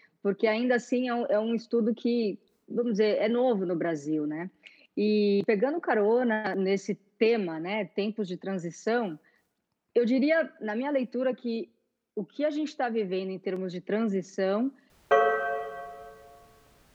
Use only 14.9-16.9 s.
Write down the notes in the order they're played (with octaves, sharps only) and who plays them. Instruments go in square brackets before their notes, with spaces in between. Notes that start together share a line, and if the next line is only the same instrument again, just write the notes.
[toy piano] A4 A#4 C#5 F5 C#6